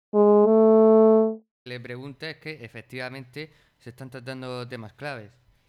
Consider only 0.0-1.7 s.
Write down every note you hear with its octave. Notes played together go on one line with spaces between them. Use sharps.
G#3
A3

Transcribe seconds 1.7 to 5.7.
le pregunta es que efectivamente se están tratando temas claves.